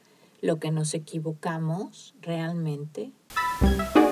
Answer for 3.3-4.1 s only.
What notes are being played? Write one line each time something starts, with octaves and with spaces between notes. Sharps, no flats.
B5 E6 A6
C2 G3 G#6
E5
A#3 D#4 F#4 G#4 D5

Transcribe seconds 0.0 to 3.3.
Lo que nos equivocamos realmente